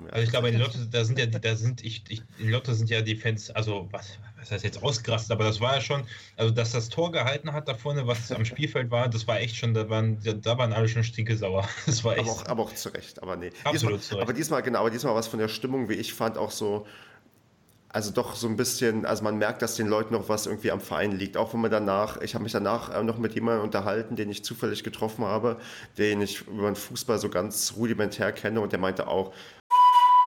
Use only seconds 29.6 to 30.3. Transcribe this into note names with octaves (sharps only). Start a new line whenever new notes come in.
B5
B5